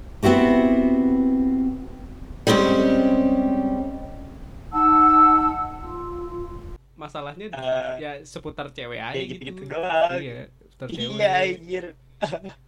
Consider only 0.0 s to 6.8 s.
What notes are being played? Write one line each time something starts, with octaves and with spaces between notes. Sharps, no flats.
B3 C4 E4 F#4 G4
G3 G#3 C4 C#4 G4
D#4 F#5 A5 E6
F4